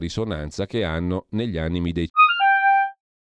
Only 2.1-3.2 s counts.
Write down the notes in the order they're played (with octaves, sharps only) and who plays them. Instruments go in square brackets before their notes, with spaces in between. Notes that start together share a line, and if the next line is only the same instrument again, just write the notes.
[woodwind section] D#6
F6
G5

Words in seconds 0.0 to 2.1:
risonanza che hanno negli animi dei